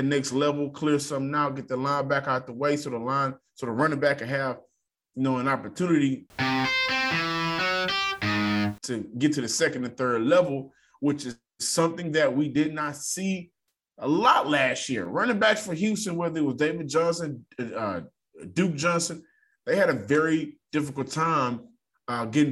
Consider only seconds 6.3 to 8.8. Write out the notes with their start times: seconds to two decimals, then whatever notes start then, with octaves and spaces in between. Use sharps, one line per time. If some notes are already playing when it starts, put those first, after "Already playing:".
6.40 C3
6.65 C5
6.89 C4
7.11 E3
7.59 F#3
7.89 G4
8.23 G#2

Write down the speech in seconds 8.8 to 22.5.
to get to the second and third level, which is something that we did not see a lot last year. Running backs for Houston, whether it was David Johnson, uh, Duke Johnson, they had a very difficult time uh, getting